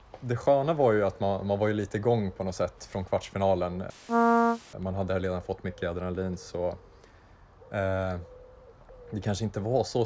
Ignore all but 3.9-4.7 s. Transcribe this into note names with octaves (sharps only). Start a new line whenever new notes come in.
A#3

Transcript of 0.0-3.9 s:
det sköna var ju att man, man var ju lite igång på något sätt från kvartsfinalen.